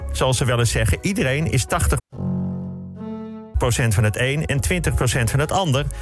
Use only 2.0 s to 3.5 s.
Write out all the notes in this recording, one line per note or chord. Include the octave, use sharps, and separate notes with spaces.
F#1
A3